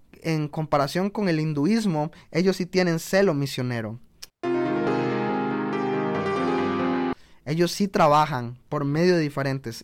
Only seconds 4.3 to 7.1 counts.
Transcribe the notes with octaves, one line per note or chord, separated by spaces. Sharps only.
C3 F4
D#4
D#3 G#3 F4
A#4
C3 G#4
D#3 G#3
C3
D#3 G#3
C3 G4
D#3 G#3
G2 G4
G4
F3 C4 G4
G#4
G2
F3 C4